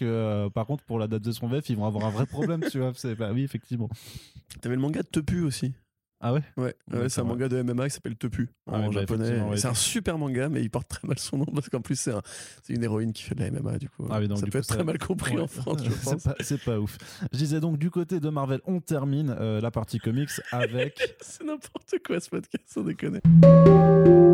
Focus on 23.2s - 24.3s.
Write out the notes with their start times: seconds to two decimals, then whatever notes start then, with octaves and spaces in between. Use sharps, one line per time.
23.25 E3
23.43 C#5
23.66 G4
24.06 F4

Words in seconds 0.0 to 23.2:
euh, par contre, pour l'adaptation VF, ils vont avoir un vrai problème, tu vois. C'est, bah oui, effectivement. T'avais le manga de Tepu aussi. Ah ouais? Ouais, c'est un manga de MMA qui s'appelle Tepu Ah en ouais, bah, japonais. ouais. c'est un super manga, mais il porte très mal son nom parce qu'en plus c'est un- c'est une héroïne qui fait de la MMA du coup. Ah oui, donc, ça peut coup, être très mal compris en France, je c'est pense. pas, c'est pas ouf. Je disais donc du côté de Marvel, on termine euh, la partie comics avec. C'est n'importe quoi ce podcast, sans déconner.